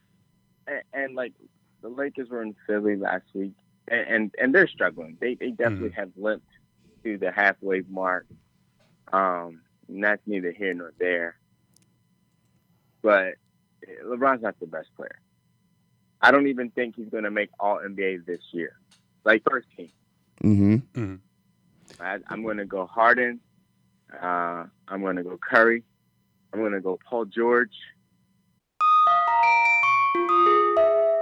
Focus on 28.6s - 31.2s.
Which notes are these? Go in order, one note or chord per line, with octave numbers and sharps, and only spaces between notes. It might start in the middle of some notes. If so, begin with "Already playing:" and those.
D#6
F5
A#5
D7
D7
C#6
F4
D#6
G#4
E5